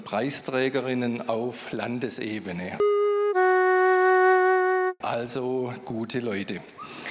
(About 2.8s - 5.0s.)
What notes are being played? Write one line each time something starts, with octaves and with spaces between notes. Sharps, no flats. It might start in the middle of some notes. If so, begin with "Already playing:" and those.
Already playing: G#4
F#4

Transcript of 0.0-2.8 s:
Preisträgerinnen auf Landesebene,